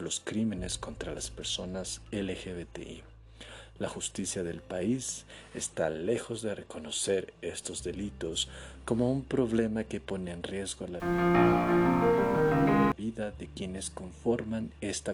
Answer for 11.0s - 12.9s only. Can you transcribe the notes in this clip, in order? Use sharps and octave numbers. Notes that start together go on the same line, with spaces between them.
F3
F3
A#1
A#1
F3
C3
A#3
G3
D#3
C#2
G#3